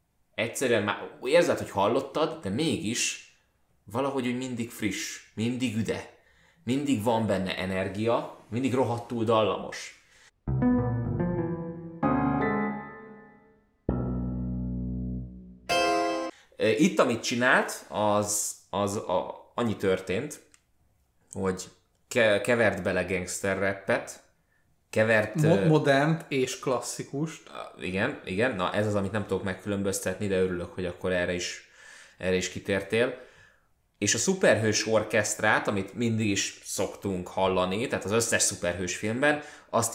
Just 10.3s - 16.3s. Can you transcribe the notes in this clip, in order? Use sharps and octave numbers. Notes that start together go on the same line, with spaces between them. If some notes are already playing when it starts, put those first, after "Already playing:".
C2
B3
A#2
G1
F3
E3
D2 B2 C#4 C5 G#5 D#6
G#3 A4 A6 B6
B1
C4 E4 G#4 C5 F5 C6